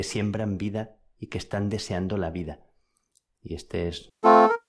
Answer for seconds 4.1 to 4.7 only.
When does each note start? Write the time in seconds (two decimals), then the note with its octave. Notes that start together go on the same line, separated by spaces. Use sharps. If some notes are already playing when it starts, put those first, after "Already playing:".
4.24 A3 C4 F4 A4
4.49 A#4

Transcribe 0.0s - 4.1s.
siembran vida y que están deseando la vida. Y este es